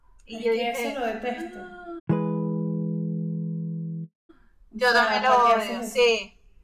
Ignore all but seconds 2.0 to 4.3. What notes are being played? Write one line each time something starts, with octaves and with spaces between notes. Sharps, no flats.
E3 G#3 B4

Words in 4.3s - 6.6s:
Yo también lo odio, sí.